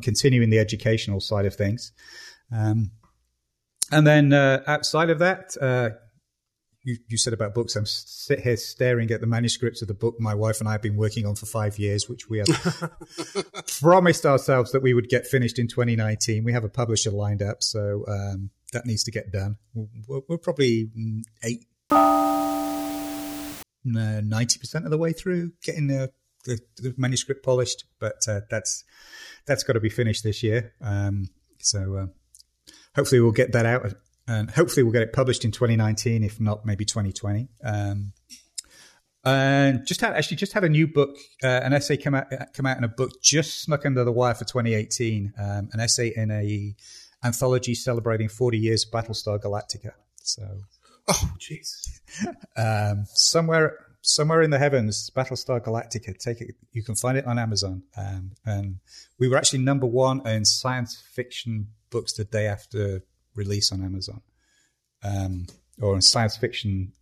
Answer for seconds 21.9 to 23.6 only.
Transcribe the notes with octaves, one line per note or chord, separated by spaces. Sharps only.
D4 E5 G5 A#5 D#6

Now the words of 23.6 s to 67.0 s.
uh, 90% of the way through getting the, the, the manuscript polished, but uh, that's that's got to be finished this year. Um, so uh, hopefully we'll get that out and hopefully we'll get it published in 2019, if not maybe 2020. Um, and just had actually just had a new book, uh, an essay come out come out in a book just snuck under the wire for 2018. Um, an essay in a anthology celebrating 40 years of Battlestar Galactica. So, oh jeez, um, somewhere somewhere in the heavens, Battlestar Galactica. Take it, you can find it on Amazon. Um, and we were actually number one in science fiction books the day after release on Amazon, um, or in science fiction.